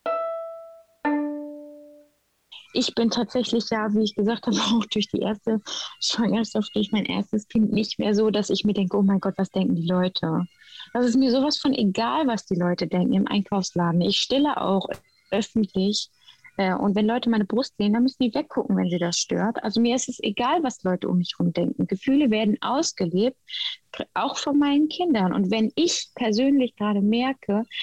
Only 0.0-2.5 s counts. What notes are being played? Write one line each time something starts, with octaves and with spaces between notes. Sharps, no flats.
E5
D4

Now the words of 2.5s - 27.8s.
ich bin tatsächlich ja, wie ich gesagt habe, auch durch die erste Schwangerschaft, durch mein erstes Kind nicht mehr so, dass ich mir denke, oh mein Gott, was denken die Leute? Das ist mir sowas von egal, was die Leute denken im Einkaufsladen. Ich stille auch öffentlich und wenn Leute meine Brust sehen, dann müssen die weggucken, wenn sie das stört. Also mir ist es egal, was Leute um mich herum denken. Gefühle werden ausgelebt, auch von meinen Kindern. Und wenn ich persönlich gerade merke,